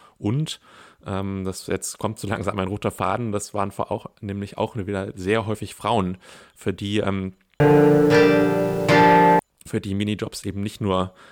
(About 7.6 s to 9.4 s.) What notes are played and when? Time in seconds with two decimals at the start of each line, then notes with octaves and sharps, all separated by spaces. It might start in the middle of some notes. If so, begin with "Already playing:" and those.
Already playing: A#2 D3 F3 G3 D4 G4
8.10 A#2 G3 D4 G4
8.88 A#2 F3 G3 D4 G4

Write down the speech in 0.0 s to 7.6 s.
Und ähm, das jetzt kommt so langsam ein roter Faden. Das waren vor auch nämlich auch wieder sehr häufig Frauen, für die ähm,